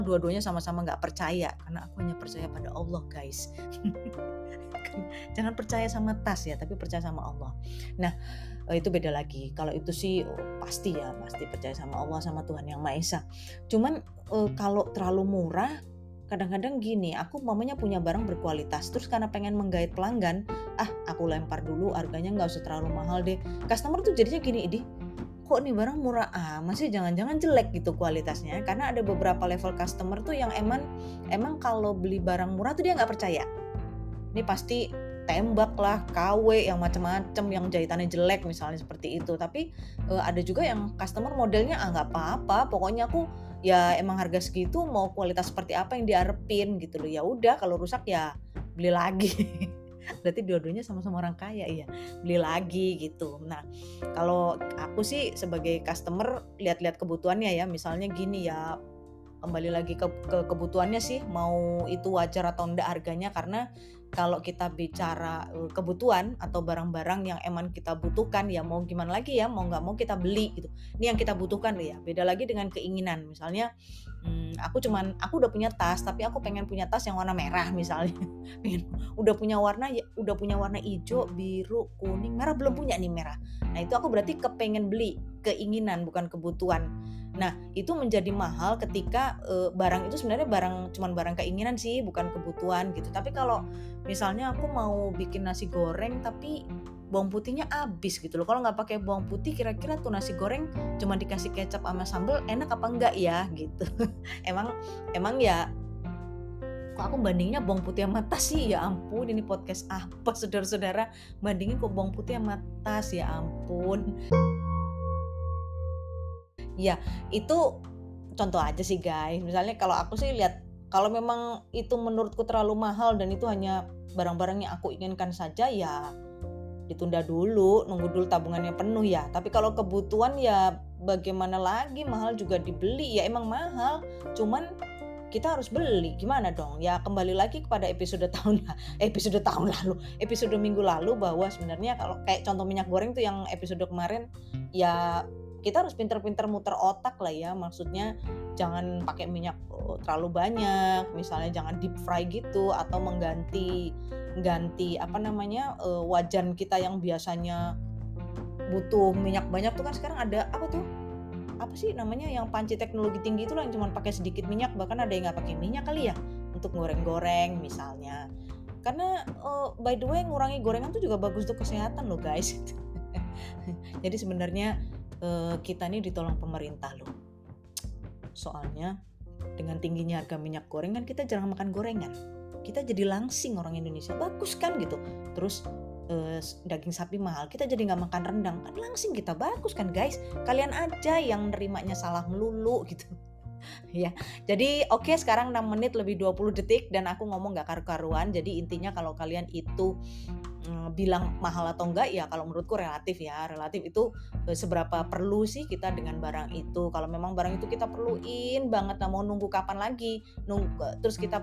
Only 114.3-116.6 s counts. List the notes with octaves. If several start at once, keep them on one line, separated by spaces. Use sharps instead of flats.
E2 A#4 C5 C#6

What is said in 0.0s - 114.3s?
Dua-duanya sama-sama nggak percaya karena aku hanya percaya pada Allah guys. Jangan percaya sama tas ya tapi percaya sama Allah. Nah eh, itu beda lagi. Kalau itu sih oh, pasti ya pasti percaya sama Allah sama Tuhan yang Maha Esa. Cuman eh, kalau terlalu murah kadang-kadang gini aku mamanya punya barang berkualitas terus karena pengen menggait pelanggan ah aku lempar dulu harganya nggak usah terlalu mahal deh. Customer tuh jadinya gini di kok nih barang murah ah masih jangan-jangan jelek gitu kualitasnya. Karena ada beberapa level customer tuh yang emang emang kalau beli barang murah tuh dia nggak percaya. Ini pasti tembak lah, KW yang macam-macam yang jahitannya jelek misalnya seperti itu. Tapi uh, ada juga yang customer modelnya ah nggak apa-apa, pokoknya aku ya emang harga segitu mau kualitas seperti apa yang diarepin gitu loh. Ya udah kalau rusak ya beli lagi. Berarti dua-duanya sama-sama orang kaya ya, beli lagi gitu. Nah, kalau aku sih sebagai customer lihat-lihat kebutuhannya ya, misalnya gini ya kembali lagi ke, ke kebutuhannya sih mau itu wajar atau enggak harganya karena kalau kita bicara uh, kebutuhan atau barang-barang yang emang kita butuhkan ya mau gimana lagi ya mau nggak mau kita beli gitu. Ini yang kita butuhkan ya. Beda lagi dengan keinginan. Misalnya hmm, aku cuman aku udah punya tas tapi aku pengen punya tas yang warna merah misalnya. Udah punya warna ya udah punya warna hijau biru kuning merah belum punya nih merah. Nah itu aku berarti kepengen beli keinginan bukan kebutuhan Nah, itu menjadi mahal ketika e, barang itu sebenarnya barang cuman barang keinginan sih, bukan kebutuhan gitu. Tapi kalau misalnya aku mau bikin nasi goreng tapi bawang putihnya habis gitu loh. Kalau nggak pakai bawang putih, kira-kira tuh nasi goreng cuma dikasih kecap sama sambal enak apa enggak ya gitu. emang emang ya kok aku bandingnya bawang putih sama tas sih ya ampun ini podcast apa saudara-saudara bandingin kok bawang putih sama tas ya ampun